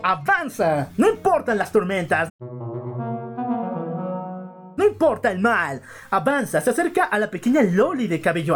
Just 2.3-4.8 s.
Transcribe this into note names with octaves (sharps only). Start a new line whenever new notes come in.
B2
A#2
B2
B2
A#3
B3
A#3
F#3
E3
F#3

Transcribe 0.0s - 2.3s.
avanza. No importan las tormentas,